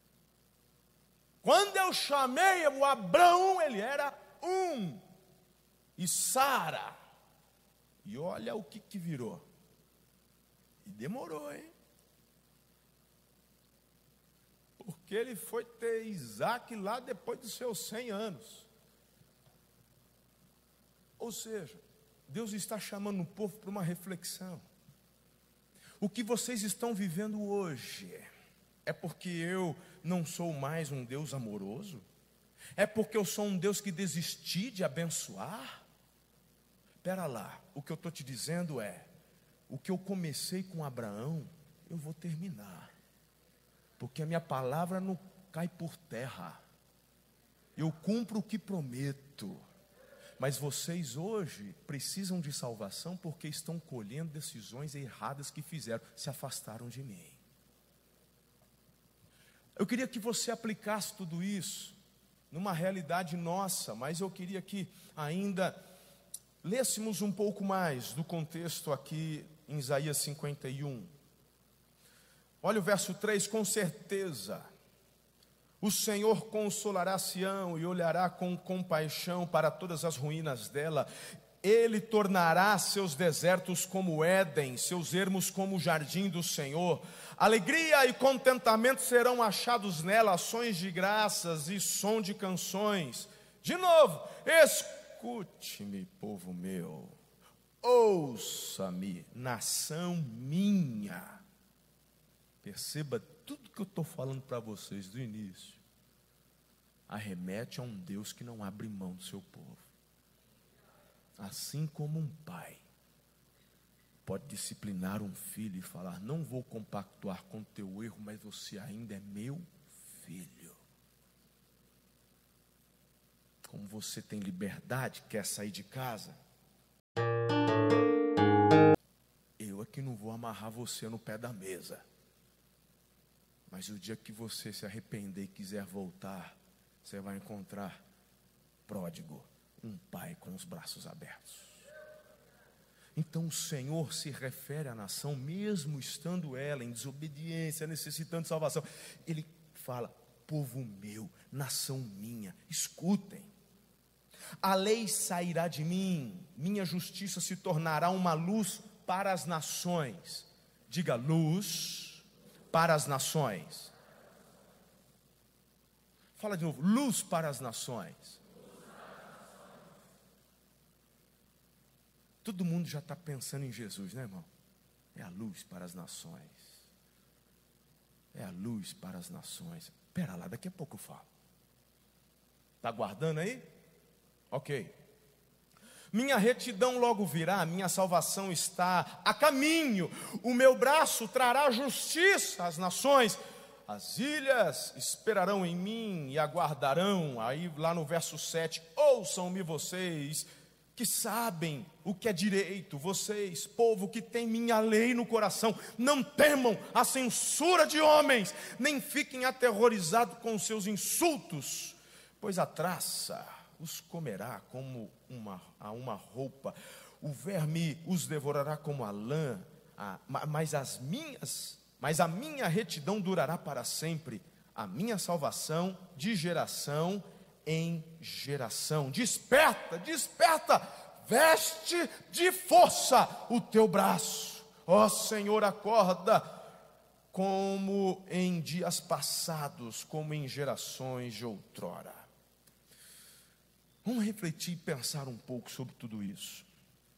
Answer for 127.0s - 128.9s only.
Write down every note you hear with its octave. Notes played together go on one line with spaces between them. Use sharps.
A#2
D4
A2
A#3
G#2
D#3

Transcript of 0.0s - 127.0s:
Quando eu chamei o Abraão, ele era um. E Sara. E olha o que, que virou. E demorou, hein? Porque ele foi ter Isaac lá depois dos seus 100 anos. Ou seja, Deus está chamando o povo para uma reflexão. O que vocês estão vivendo hoje é porque eu não sou mais um Deus amoroso? É porque eu sou um Deus que desisti de abençoar? Espera lá, o que eu estou te dizendo é: o que eu comecei com Abraão, eu vou terminar, porque a minha palavra não cai por terra, eu cumpro o que prometo. Mas vocês hoje precisam de salvação porque estão colhendo decisões erradas que fizeram, se afastaram de mim. Eu queria que você aplicasse tudo isso numa realidade nossa, mas eu queria que ainda lêssemos um pouco mais do contexto aqui em Isaías 51. Olha o verso 3: com certeza o Senhor consolará Sião e olhará com compaixão para todas as ruínas dela. Ele tornará seus desertos como Éden, seus ermos como o jardim do Senhor. Alegria e contentamento serão achados nela, ações de graças e som de canções. De novo, escute-me, povo meu, ouça-me, nação minha. Perceba tudo que eu estou falando para vocês do início arremete a um Deus que não abre mão do seu povo. Assim como um pai pode disciplinar um filho e falar: Não vou compactuar com teu erro, mas você ainda é meu filho. Como você tem liberdade, quer sair de casa,